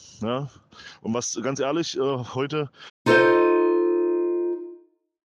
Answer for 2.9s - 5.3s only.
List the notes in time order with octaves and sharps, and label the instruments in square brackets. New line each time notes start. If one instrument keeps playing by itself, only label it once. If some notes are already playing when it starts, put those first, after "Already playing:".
[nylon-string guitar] D#4 F4 A4 B4 C5 D#5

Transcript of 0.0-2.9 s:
Ja. Und was ganz ehrlich, äh, heute,